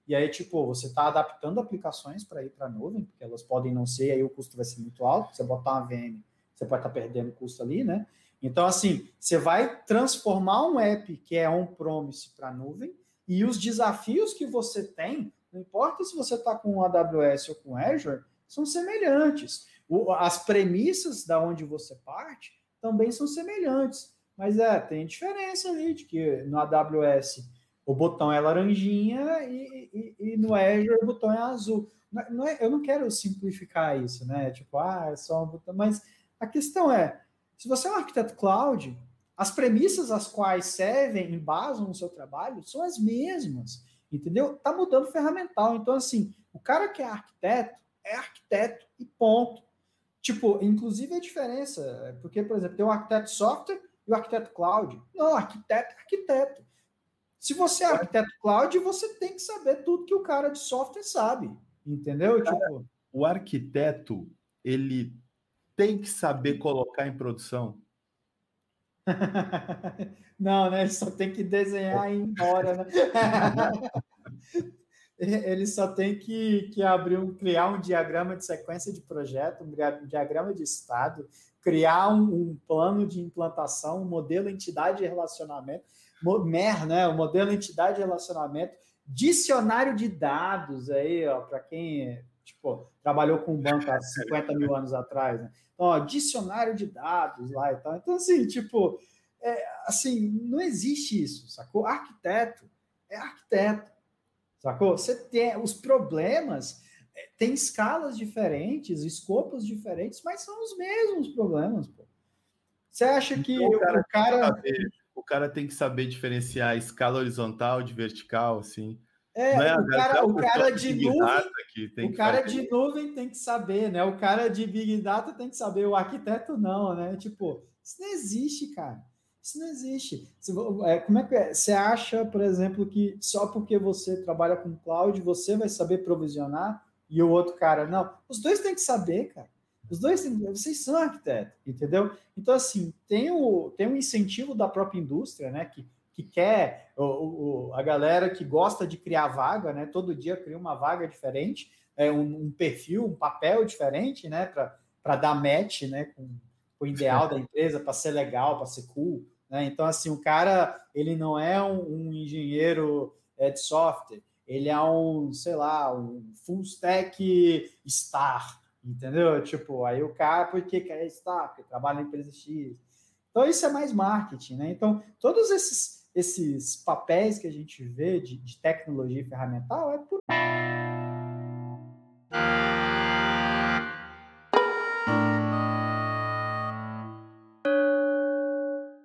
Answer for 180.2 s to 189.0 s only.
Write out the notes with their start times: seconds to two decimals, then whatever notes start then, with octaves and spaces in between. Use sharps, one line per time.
180.29 B2 D#4 F4 D5 E5 B5
182.33 D#2 F3 A#3 G4 F5 F#6
184.53 G#4 A#4 B4 A#5
185.07 A2 D4
185.51 D#5
187.65 D4 C#5 F#6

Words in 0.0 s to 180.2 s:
E aí, tipo, você está adaptando aplicações para ir para a nuvem, porque elas podem não ser, aí o custo vai ser muito alto. Você botar uma VM, você pode estar tá perdendo custo ali, né? Então, assim, você vai transformar um app que é on-promise para a nuvem, e os desafios que você tem, não importa se você está com AWS ou com Azure, são semelhantes. O, as premissas da onde você parte também são semelhantes. Mas é, tem diferença ali, de que no AWS o botão é laranjinha e, e, e no Azure o botão é azul. Não, é, eu não quero simplificar isso, né? Tipo, ah, é só um botão. Mas a questão é, se você é um arquiteto cloud, as premissas às quais servem, embasam o seu trabalho, são as mesmas, entendeu? Tá mudando ferramental. Então, assim, o cara que é arquiteto, é arquiteto e ponto. Tipo, inclusive a diferença, porque, por exemplo, tem o arquiteto software e o arquiteto cloud. Não, arquiteto é arquiteto. Se você é arquiteto cloud, você tem que saber tudo que o cara de software sabe, entendeu? Cara, tipo, o arquiteto, ele tem que saber colocar em produção. Não, né? Ele só tem que desenhar e ir embora, né? ele só tem que, que abrir um, criar um diagrama de sequência de projeto, um diagrama de estado, criar um, um plano de implantação, um modelo entidade de relacionamento, MER, né? O modelo entidade de relacionamento, dicionário de dados aí, ó, para quem tipo, trabalhou com um banco há 50 mil anos atrás, né? Então, ó, dicionário de dados lá e tal. Então, assim, tipo, é, assim, não existe isso, sacou? Arquiteto é arquiteto Sacou? Você tem os problemas, tem escalas diferentes, escopos diferentes, mas são os mesmos problemas, pô. Você acha que então, o cara, o cara... Saber, o cara tem que saber diferenciar a escala horizontal de vertical, assim. É, é o cara, o cara de nuvem, o cara de nuvem tem que saber, né? O cara de Big Data tem que saber, o arquiteto não, né? Tipo, isso não existe, cara. Isso não existe. É, como é que é? Você acha, por exemplo, que só porque você trabalha com cloud, você vai saber provisionar e o outro cara não? Os dois têm que saber, cara. Os dois têm, vocês são arquitetos, entendeu? Então, assim, tem o, tem o incentivo da própria indústria, né? Que, que quer, o, o, a galera que gosta de criar vaga, né? Todo dia cria uma vaga diferente, é, um, um perfil, um papel diferente, né? Para dar match, né? Com o ideal da empresa, para ser legal, para ser cool. Né? Então, assim, o cara, ele não é um, um engenheiro é, de software, ele é um, sei lá, um full stack star, entendeu? Tipo, aí o cara, por que quer star? Porque trabalha na empresa X. Então, isso é mais marketing, né? Então, todos esses, esses papéis que a gente vê de, de tecnologia ferramental é por